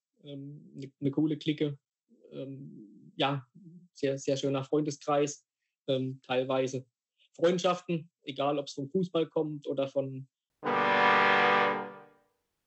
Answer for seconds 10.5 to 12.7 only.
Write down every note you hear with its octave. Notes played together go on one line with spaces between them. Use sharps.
B2 D3 G3 A#3 B3